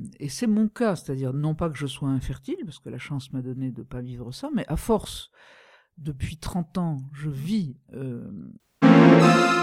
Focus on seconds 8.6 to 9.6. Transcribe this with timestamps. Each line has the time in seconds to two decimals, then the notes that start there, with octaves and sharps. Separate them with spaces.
8.82 E3 F3 A3 A#3 C4 C#4
9.19 F4 D#6 E6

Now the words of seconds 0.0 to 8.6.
et c'est mon cas, c'est-à-dire non pas que je sois infertile, parce que la chance m'a donné de pas vivre ça, mais à force depuis 30 ans, je vis euh,